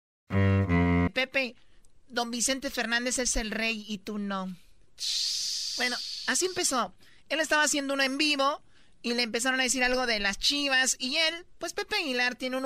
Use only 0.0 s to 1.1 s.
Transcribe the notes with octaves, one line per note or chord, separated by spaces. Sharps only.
G2
F2